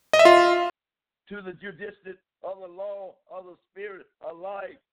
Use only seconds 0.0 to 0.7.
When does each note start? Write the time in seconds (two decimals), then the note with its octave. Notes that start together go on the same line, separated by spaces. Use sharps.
0.13 D#5
0.19 E5
0.25 F4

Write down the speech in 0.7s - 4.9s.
to the jurisdiction of the law of the spirit of life